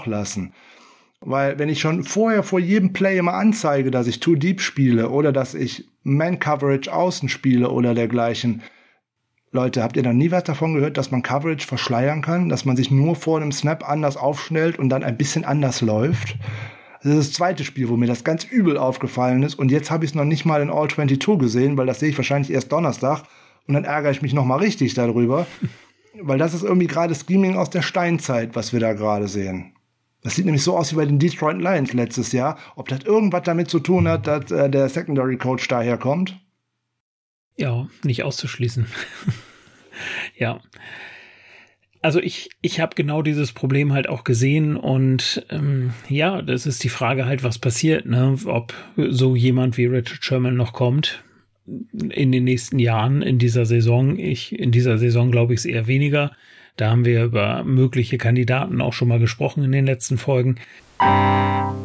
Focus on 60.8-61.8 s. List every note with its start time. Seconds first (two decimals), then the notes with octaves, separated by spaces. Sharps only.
61.00 G2 C3 G5 A#5 B5